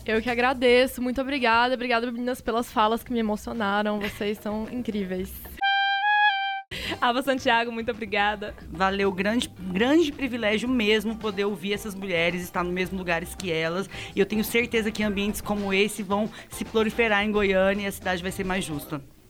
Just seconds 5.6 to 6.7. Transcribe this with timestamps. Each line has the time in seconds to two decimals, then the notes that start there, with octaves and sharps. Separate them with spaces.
5.61 G5
6.02 G#5
6.29 G5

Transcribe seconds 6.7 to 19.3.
Ava Santiago, muito obrigada. Valeu, grande, grande privilégio mesmo poder ouvir essas mulheres, estar no mesmo lugares que elas. E eu tenho certeza que ambientes como esse vão se proliferar em Goiânia e a cidade vai ser mais justa.